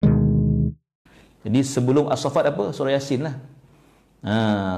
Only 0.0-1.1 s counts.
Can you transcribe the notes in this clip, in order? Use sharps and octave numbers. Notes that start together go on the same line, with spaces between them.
D2 B2 D#3 G#3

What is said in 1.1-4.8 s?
Jadi sebelum As-Saffat apa? Surah Yasin lah. Ha,